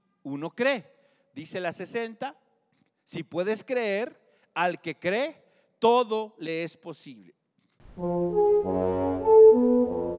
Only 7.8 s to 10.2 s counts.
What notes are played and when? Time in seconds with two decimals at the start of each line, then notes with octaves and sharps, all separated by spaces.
7.98 F3
8.31 G#4
8.64 F#2
9.22 A4
9.52 B3
9.86 F2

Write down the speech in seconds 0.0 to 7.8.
uno cree. Dice la 60, si puedes creer, al que cree, todo le es posible.